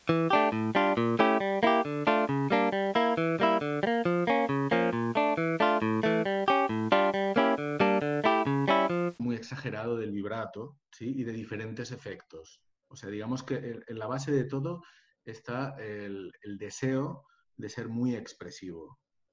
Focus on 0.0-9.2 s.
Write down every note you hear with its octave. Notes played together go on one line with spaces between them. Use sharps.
E3
A3 D4 G4
A2
G3 D4 F4
A#2
A3 C#4 E4 G4
G3
A#3 E4 G4
D3
A3 D4 F4
C#3
G3 A#3 D4
G3
A#3 E4
E3
G3 A#3 E4
D3
G3
A#3
F3
A#3 C#4
C#3
F3 A#3 C#4
A#2
A3 D4
E3
A3 D4 F4
A2
E3 A3
G3
C#4 G4
A2
G3 D4 F4
G3
A#3 C#4 E4 G4
D3
G3 A#3 D4
D3
A3 E4 G4
C#3
G3 C#4 E4
F3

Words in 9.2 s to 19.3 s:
muy exagerado del vibrato, ¿sí? Y de diferentes efectos. O sea, digamos que en la base de todo está el deseo de ser muy expresivo